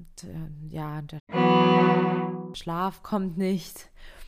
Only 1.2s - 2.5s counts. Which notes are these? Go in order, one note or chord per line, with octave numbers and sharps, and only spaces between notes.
E3 F#3 B3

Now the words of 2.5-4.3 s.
Schlaf kommt nicht,